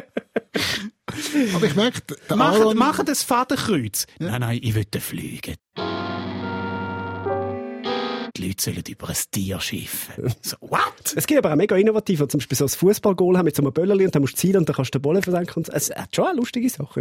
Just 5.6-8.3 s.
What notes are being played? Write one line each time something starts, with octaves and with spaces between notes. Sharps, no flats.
G2 B2 F#3 G3 E4 F4 G#4
A#4
A3 B3 G4 C#5
A#3 C4 G4 G#4 B4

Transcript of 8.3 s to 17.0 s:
Die Leute sollen über ein Tier schiffen. So, what? Es gibt aber auch mega innovativ, wo zum Beispiel so ein Fußballgoal haben mit so einem Böllerli und dann musst du zielen und dann kannst du den Ball versenken. Es hat schon eine lustige Sache.